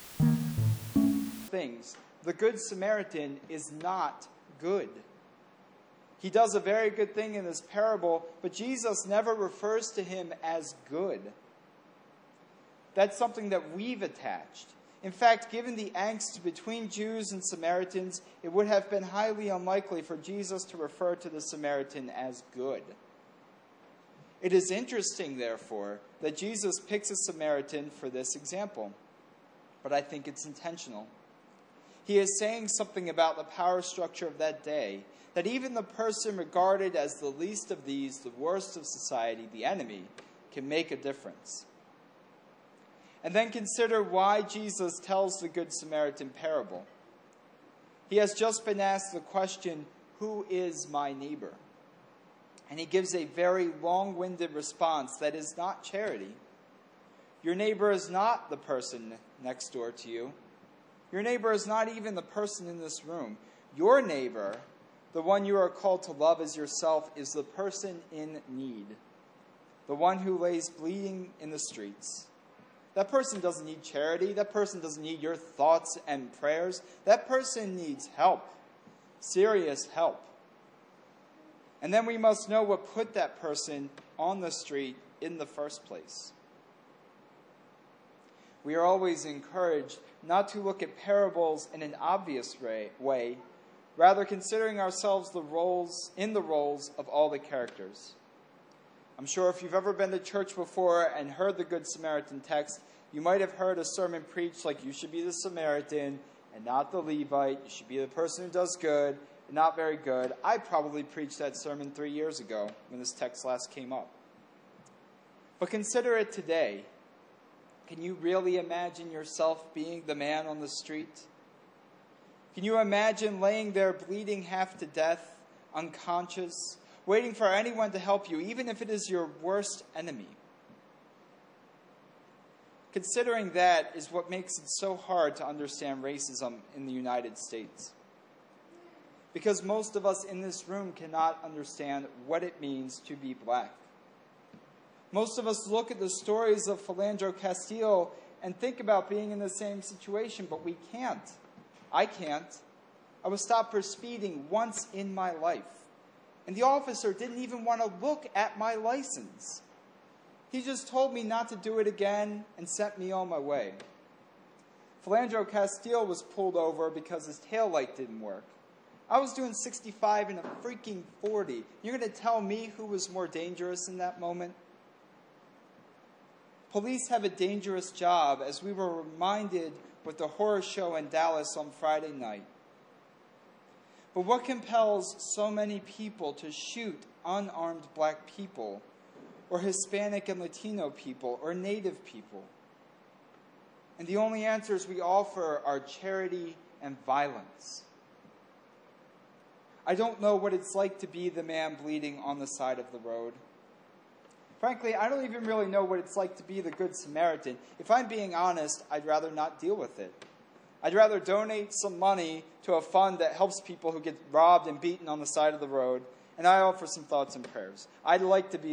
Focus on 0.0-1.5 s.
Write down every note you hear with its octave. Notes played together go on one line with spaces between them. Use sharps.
D#3 A#3
A2
A3 C#4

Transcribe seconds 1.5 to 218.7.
things. The Good Samaritan is not good. He does a very good thing in this parable, but Jesus never refers to him as good. That's something that we've attached. In fact, given the angst between Jews and Samaritans, it would have been highly unlikely for Jesus to refer to the Samaritan as good. It is interesting, therefore, that Jesus picks a Samaritan for this example, but I think it's intentional. He is saying something about the power structure of that day, that even the person regarded as the least of these, the worst of society, the enemy, can make a difference. And then consider why Jesus tells the Good Samaritan parable. He has just been asked the question, Who is my neighbor? And he gives a very long winded response that is not charity. Your neighbor is not the person next door to you. Your neighbor is not even the person in this room. Your neighbor, the one you are called to love as yourself, is the person in need, the one who lays bleeding in the streets. That person doesn't need charity. That person doesn't need your thoughts and prayers. That person needs help, serious help. And then we must know what put that person on the street in the first place we are always encouraged not to look at parables in an obvious way, rather considering ourselves the roles in the roles of all the characters. I'm sure if you've ever been to church before and heard the Good Samaritan text, you might have heard a sermon preached like you should be the Samaritan and not the Levite. You should be the person who does good and not very good. I probably preached that sermon three years ago when this text last came up. But consider it today can you really imagine yourself being the man on the street? Can you imagine laying there bleeding half to death, unconscious, waiting for anyone to help you, even if it is your worst enemy. Considering that is what makes it so hard to understand racism in the United States. Because most of us in this room cannot understand what it means to be black. Most of us look at the stories of Philando Castile and think about being in the same situation, but we can't. I can't. I was stopped for speeding once in my life. And the officer didn't even want to look at my license. He just told me not to do it again and sent me on my way. Philando Castile was pulled over because his tail light didn't work. I was doing 65 in a freaking 40. You're going to tell me who was more dangerous in that moment? Police have a dangerous job, as we were reminded with the horror show in Dallas on Friday night. But what compels so many people to shoot unarmed black people or Hispanic and Latino people, or Native people. And the only answers we offer are charity and violence. I don't know what it's like to be the man bleeding on the side of the road. Frankly, I don't even really know what it's like to be the Good Samaritan. If I'm being honest, I'd rather not deal with it. I'd rather donate some money to a fund that helps people who get robbed and beaten on the side of the road and I offer some thoughts and prayers. I'd like to be